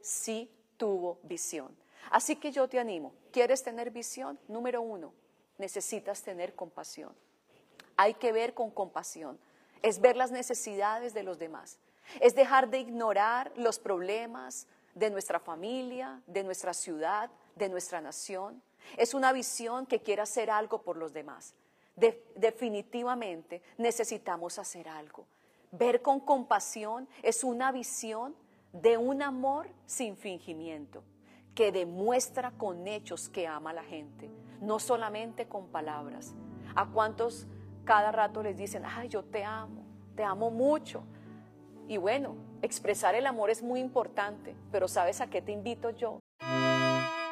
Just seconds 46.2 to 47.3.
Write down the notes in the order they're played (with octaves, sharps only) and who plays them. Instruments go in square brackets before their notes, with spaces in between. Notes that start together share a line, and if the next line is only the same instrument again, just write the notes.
[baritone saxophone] C3 [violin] E4 D#6